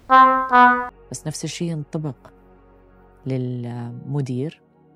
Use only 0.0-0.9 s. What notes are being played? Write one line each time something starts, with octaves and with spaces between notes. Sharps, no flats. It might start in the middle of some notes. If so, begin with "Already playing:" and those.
C4
B3